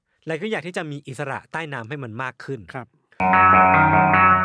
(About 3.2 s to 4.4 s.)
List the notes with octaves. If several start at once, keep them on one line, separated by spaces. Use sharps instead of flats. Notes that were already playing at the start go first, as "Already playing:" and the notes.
Already playing: F#2
F#3
F#2
D#3
F#2
F#3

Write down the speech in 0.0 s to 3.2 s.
แล้วก็อยากที่จะมีอิสระใต้น้ำให้มันมากขึ้นครับ